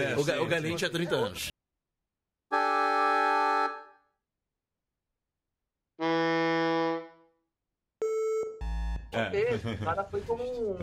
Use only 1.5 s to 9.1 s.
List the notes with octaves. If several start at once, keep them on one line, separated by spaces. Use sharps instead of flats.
D4 G4 A4 G#5
E3
A4
A1